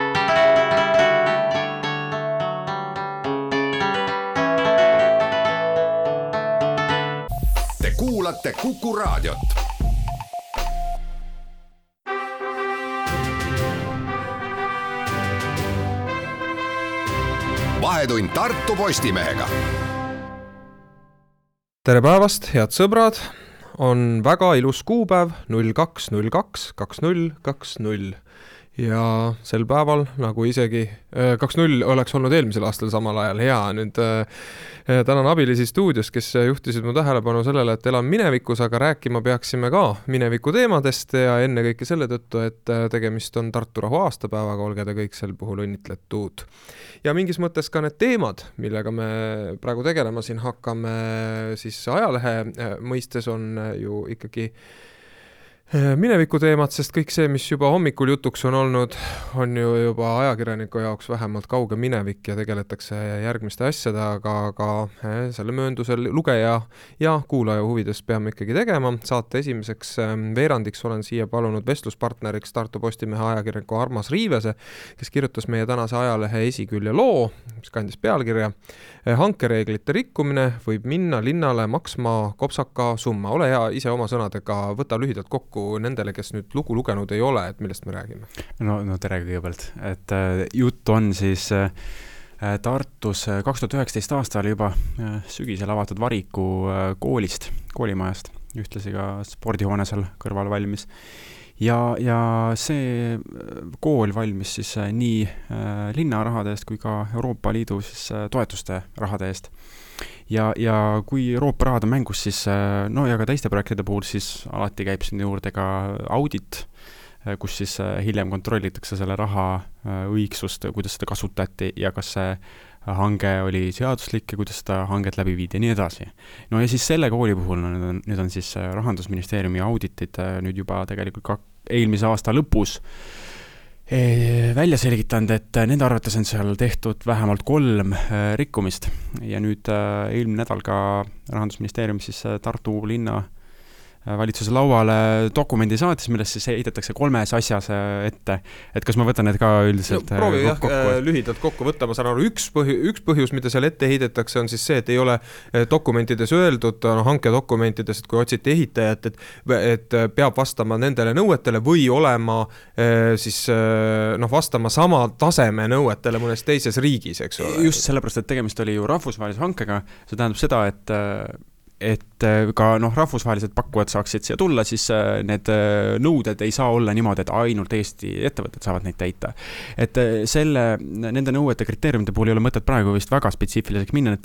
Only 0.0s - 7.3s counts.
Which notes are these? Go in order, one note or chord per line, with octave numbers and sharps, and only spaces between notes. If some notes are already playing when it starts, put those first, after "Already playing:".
Already playing: C#3 A4 B4
G3 G4
E4
F#4
C#3
E4
G3
E4
D3 E4 F#4
A3 G4
D3 C#5 D5
D3 C#5
A3
F#3
G3
G3
C#3
C#3 D5
C#5
G3
B4
G3
E3 C#4
E4
A3
F#4
A2
G4
A3 A4
B4
E3 A4
E3
D3
A3
D3
A4
D3 B4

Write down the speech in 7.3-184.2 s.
Te kuulate Kuku Raadiot. vahetund Tartu Postimehega. tere päevast, head sõbrad, on väga ilus kuupäev, null kaks, null kaks, kaks null, kaks null ja sel päeval nagu isegi äh, kaks-null oleks olnud eelmisel aastal samal ajal hea, nüüd äh, äh, tänan abilisi stuudios, kes juhtisid mu tähelepanu sellele, et elan minevikus, aga rääkima peaksime ka mineviku teemadest ja ennekõike selle tõttu, et tegemist on Tartu rahu aastapäevaga, olge te kõik sel puhul õnnitletud. ja mingis mõttes ka need teemad, millega me praegu tegelema siin hakkame, siis ajalehe mõistes on ju ikkagi Äh, mineviku teemat, sest kõik see, mis juba hommikul jutuks on olnud, on ju juba ajakirjaniku jaoks vähemalt kauge minevik ja tegeletakse järgmiste asjadega, aga äh, selle mööndusel lugeja ja kuulaja huvides peame ikkagi tegema. saate esimeseks ähm, veerandiks olen siia palunud vestluspartneriks Tartu Postimehe ajakirjaniku Armas Riivese, kes kirjutas meie tänase ajalehe esikülje loo, mis kandis pealkirja äh, Hankereeglite rikkumine võib minna linnale maksma kopsaka summa. ole hea, ise oma sõnadega võta lühidalt kokku kokku nendele, kes nüüd lugu lugenud ei ole, et millest me räägime? no, no tere kõigepealt, et äh, jutt on siis äh, Tartus äh, kaks tuhat üheksateist aastal juba äh, sügisel avatud Variku äh, koolist, koolimajast, ühtlasi ka spordihoone seal kõrval valmis. Ja, ja see äh, kool valmis siis äh, nii äh, linna rahade eest kui ka Euroopa Liidu siis toetuste rahade eest ja, ja kui Euroopa rahad on mängus, siis äh, no ja ka teiste projektide puhul, siis alati käib sinna juurde ka audit, äh, kus siis äh, hiljem kontrollitakse selle raha õigsust, kuidas seda kasutati ja kas see hange oli seaduslik ja kuidas seda hanget läbi viidi ja nii edasi. no ja siis selle kooli puhul, no nüüd on, nüüd on siis Rahandusministeeriumi auditid nüüd juba tegelikult ka eelmise aasta lõpus äh, välja selgitanud, et nende arvates on seal tehtud vähemalt kolm äh, rikkumist. Ja nüüd äh, eelmine nädal ka rahandusministeerium siis äh, Tartu linna Äh, valitsuse lauale dokumendi saatis, milles siis heidetakse kolmes asjas äh, ette. et kas ma võtan need ka üldiselt no, proovi jah lühidalt kokku võtta, ma saan aru, üks põhju-, üks põhjus, mida seal ette heidetakse, on siis see, et ei ole dokumentides öeldud, noh, hankedokumentides, et kui otsiti ehitajat, et et peab vastama nendele nõuetele või olema siis noh, vastama sama taseme nõuetele mõnes teises riigis, eks ole. just sellepärast, et tegemist oli ju rahvusvahelise hankega, see tähendab seda, et et äh, ka noh, rahvusvahelised pakkujad saaksid siia tulla, siis äh, need äh, nõuded ei saa olla niimoodi, et ainult Eesti ettevõtted saavad neid täita. et selle, nende nõuete kriteeriumite puhul ei ole mõtet praegu vist väga spetsiifiliseks minna, need